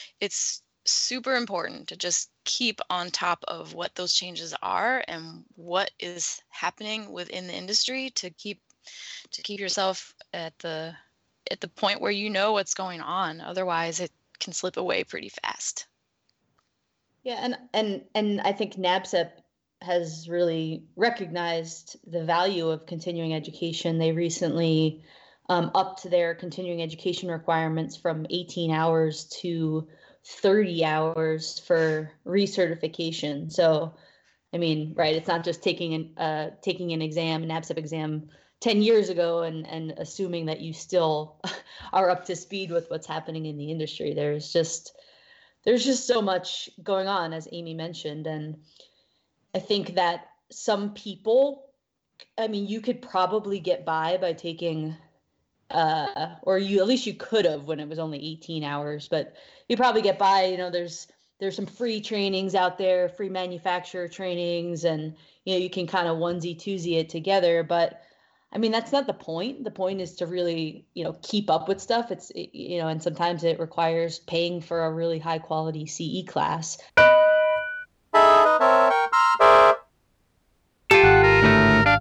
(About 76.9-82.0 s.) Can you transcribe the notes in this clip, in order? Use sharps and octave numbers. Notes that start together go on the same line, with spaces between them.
D#5 B5 F#6 D7
D#4 G#4 A4 E5 A5 B5
D#4 B4 D#5
C4 A#4 C#5 E5 A5
A#4 G5 C#6
A#5 C6 E6 F6
G#4 A#4 C5 D5 E5
F4 G4 A4
G#1 F#5
A#4
D2 A2 A3
D4 F5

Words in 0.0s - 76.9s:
it's super important to just keep on top of what those changes are and what is happening within the industry to keep to keep yourself at the at the point where you know what's going on. Otherwise, it can slip away pretty fast. Yeah, and and and I think NABCEP has really recognized the value of continuing education. They recently um, upped their continuing education requirements from 18 hours to 30 hours for recertification. So, I mean, right, it's not just taking an uh, taking an exam, an exam 10 years ago and and assuming that you still are up to speed with what's happening in the industry. There's just there's just so much going on as Amy mentioned and I think that some people I mean, you could probably get by by taking uh, or you at least you could have when it was only 18 hours but you probably get by you know there's there's some free trainings out there free manufacturer trainings and you know you can kind of onesie twosie it together but i mean that's not the point. The point is to really you know keep up with stuff. It's you know and sometimes it requires paying for a really high quality ce class